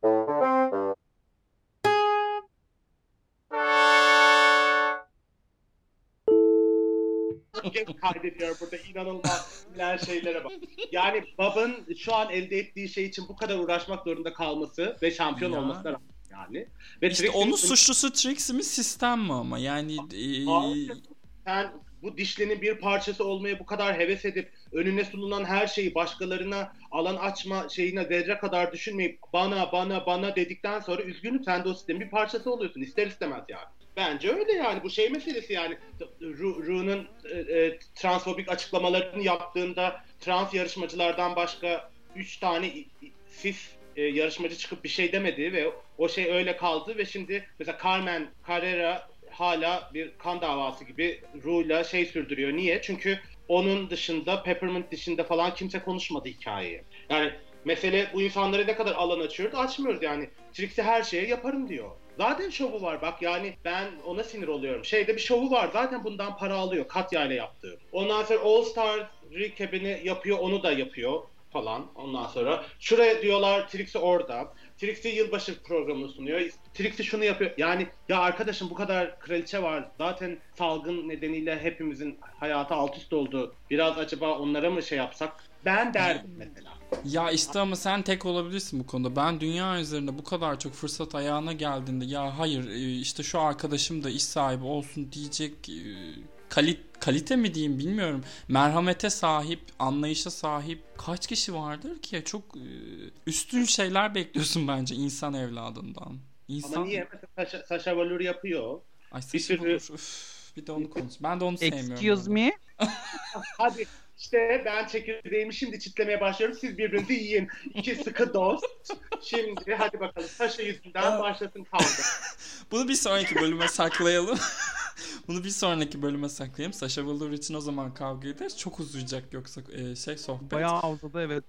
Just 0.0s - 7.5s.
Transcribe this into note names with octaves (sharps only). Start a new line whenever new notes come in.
A2
D3
C4
G2
G#4
D4 A4 C#5 F#5
E4 A4